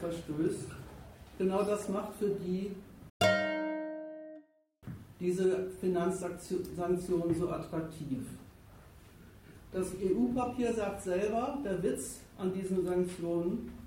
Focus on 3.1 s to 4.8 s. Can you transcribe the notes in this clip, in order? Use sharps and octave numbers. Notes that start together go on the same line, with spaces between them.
D#4 F5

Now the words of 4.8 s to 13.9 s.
diese Finanzsanktionen so attraktiv. Das EU-Papier sagt selber, der Witz an diesen Sanktionen